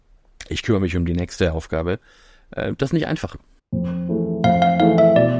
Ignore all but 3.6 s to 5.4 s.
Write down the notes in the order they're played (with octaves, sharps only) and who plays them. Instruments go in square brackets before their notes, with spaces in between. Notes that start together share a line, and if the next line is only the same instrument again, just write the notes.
[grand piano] F2
E3 A3 E4 G#4
[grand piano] F2 [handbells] F5
[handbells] F5
[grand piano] E3 A3 E4 G#4 [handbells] F5
[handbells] E5
[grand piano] B2 [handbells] D5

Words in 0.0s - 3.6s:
Ich kümmere mich um die nächste Aufgabe äh, das ist nicht einfach.